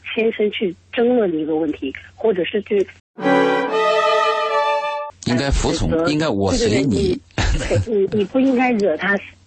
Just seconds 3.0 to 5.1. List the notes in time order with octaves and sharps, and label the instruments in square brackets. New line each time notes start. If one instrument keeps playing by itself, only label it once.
[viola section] D3 F#3 C#4 B4 G5 B5
A4 D#5 E5 A5
D5 A5